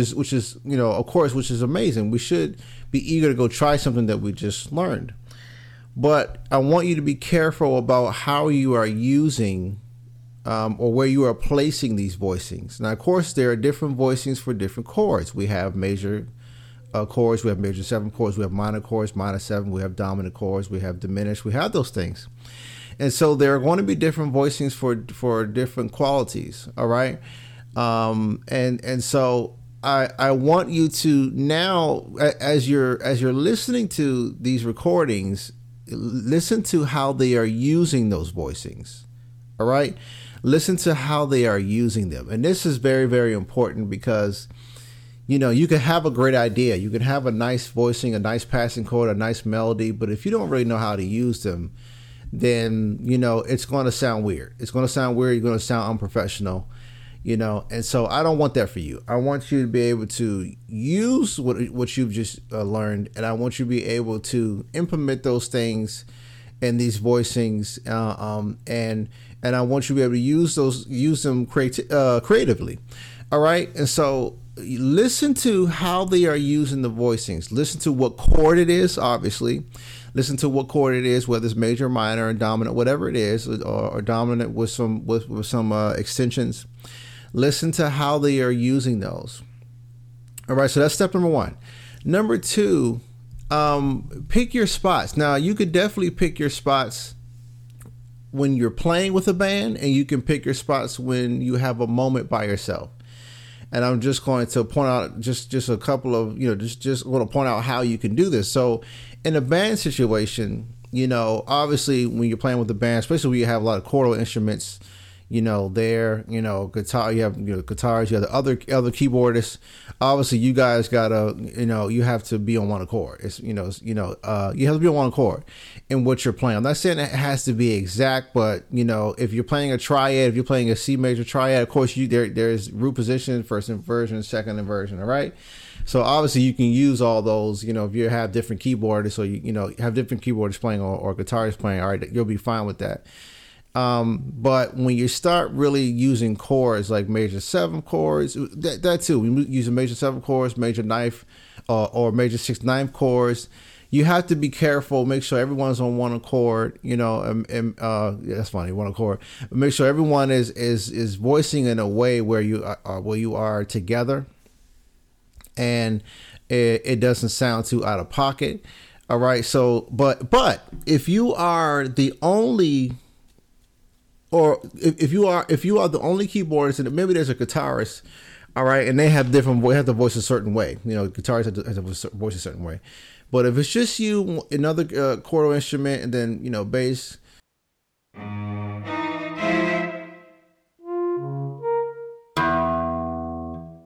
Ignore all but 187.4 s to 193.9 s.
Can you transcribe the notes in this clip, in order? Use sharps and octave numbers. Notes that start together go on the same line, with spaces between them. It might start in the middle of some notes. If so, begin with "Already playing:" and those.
G#2
E3 D#4
F3 G#3 E4 F4 C5 E5
F4
C#3
A#4
E2